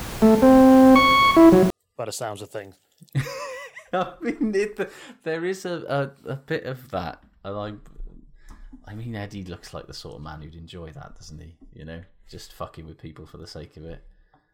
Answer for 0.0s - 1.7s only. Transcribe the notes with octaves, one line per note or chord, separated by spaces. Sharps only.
A3
C4
C#6
E4
F#3